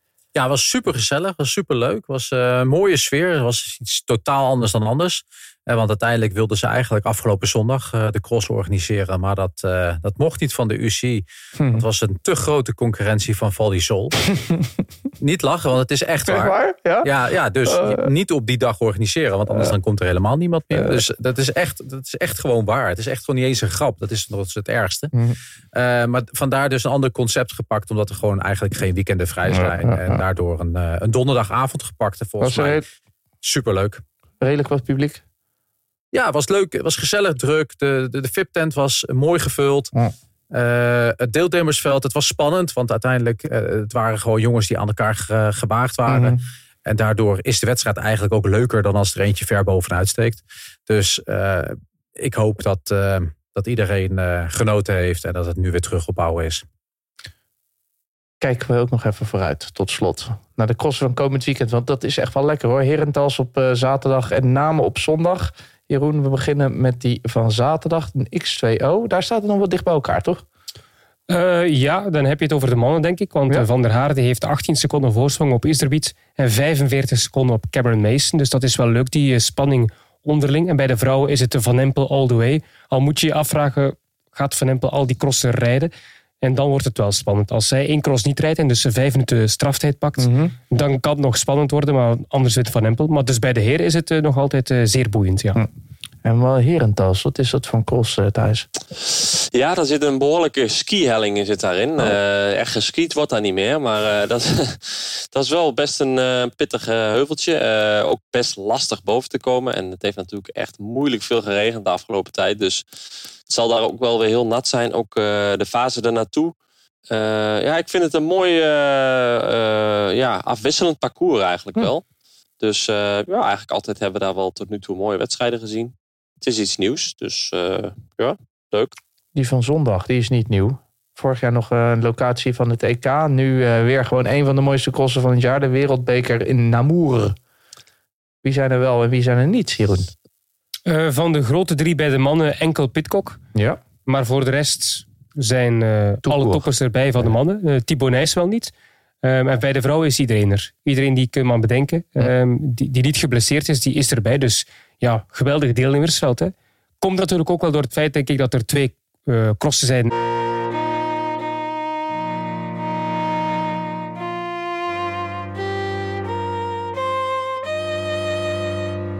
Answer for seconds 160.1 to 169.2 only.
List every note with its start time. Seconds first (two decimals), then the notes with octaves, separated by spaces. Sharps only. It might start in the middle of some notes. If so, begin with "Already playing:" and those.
Already playing: A#2 F3 A#4
160.71 D#4
161.40 D#4
162.10 A#2 F3
162.79 D#4
164.17 F4
164.86 G2 F3
165.55 G4
166.25 A#4
166.94 C5
167.64 G2 F3 D#5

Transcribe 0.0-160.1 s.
Ja, het was super gezellig, was super leuk. was eh, een mooie sfeer. Het was iets totaal anders dan anders. Eh, want uiteindelijk wilden ze eigenlijk afgelopen zondag eh, de cross organiseren. Maar dat, eh, dat mocht niet van de UCI. Hm. Het was een te grote concurrentie van Val Sol. niet lachen, want het is echt waar. waar? Ja? Ja, ja, dus niet op die dag organiseren, want anders dan komt er helemaal niemand meer. Dus dat is, echt, dat is echt gewoon waar. Het is echt gewoon niet eens een grap. Dat is nog het ergste. Mhm. Maar vandaar dus een ander concept gepakt, omdat er gewoon eigenlijk geen weekenden vrij zijn. En daardoor een, een donderdagavond gepakt. En volgens mij superleuk. redelijk wat publiek? Ja, het was leuk. Het was gezellig druk. De, de, de VIP-tent was mooi gevuld. Ja. Eh, het deelnemersveld, het was spannend. Want uiteindelijk, eh, het waren gewoon jongens die aan elkaar ge- gewaagd waren. Mhm. En daardoor is de wedstrijd eigenlijk ook leuker dan als er eentje ver bovenuit steekt. Dus eh, ik hoop dat, dat iedereen genoten heeft en dat het nu weer terug opbouwen is. kijken we ook nog even vooruit, tot slot. Naar de cross van komend weekend, want dat is echt wel lekker hoor. Herentals op zaterdag en Namen op zondag. Jeroen, we beginnen met die van zaterdag, een X2O. Daar staat het nog wat dicht bij elkaar, toch? Eh, ja, dan heb je het over de mannen, denk ik. Want Ja. eh, Van der Haarde heeft 18 seconden voorsprong op Isterbiet en 45 seconden op Cameron Mason. Dus dat is wel leuk, die eh, spanning onderling. En bij de vrouwen is het de Van Empel all the way. Al moet je je afvragen, gaat Van Empel al die crossen rijden? En dan wordt het wel spannend. Als zij één cross niet rijdt en dus ze vijf minuten straftijd pakt, dan kan het nog spannend worden, maar anders wint Van Empel. Maar dus bij de heren is het eh, nog altijd eh, zeer boeiend, ja. En wel Herentals, wat is dat van cross, eh, Thijs? Ja, daar zit een behoorlijke skihelling in zit daarin. Eh, echt geskiet wordt daar niet meer. Maar eh, dat, dat is wel best een eh, pittig heuveltje. Ook best lastig boven te komen. En het heeft natuurlijk echt moeilijk veel geregend de afgelopen tijd. Dus het zal daar ook wel weer heel nat zijn. Ook de fase ernaartoe. Ja, ik vind het een mooi ja, afwisselend parcours eigenlijk wel. Dus ja, eigenlijk altijd hebben we daar wel tot nu toe mooie wedstrijden gezien. Het is iets nieuws. Dus ja, leuk. Die van zondag, die is niet nieuw. Vorig jaar nog eh, een locatie van het EK. Nu eh, weer gewoon een van de mooiste crossen van het jaar. De Wereldbeker in Namur. Wie zijn er wel en wie zijn er niet, Jeroen? Eh, van de grote drie bij de mannen enkel Pitcock. Ja. Maar voor de rest zijn alle toppers erbij van de mannen. Uh, Thibaut Nijs wel niet. Um, en bij de vrouwen is iedereen er. Iedereen die ik maar bedenken. Um, die, die niet geblesseerd is, die is erbij. Dus ja, geweldig deelnemersveld. Hè. Komt natuurlijk ook wel door het feit, denk ik, dat er twee uh, crossen zijn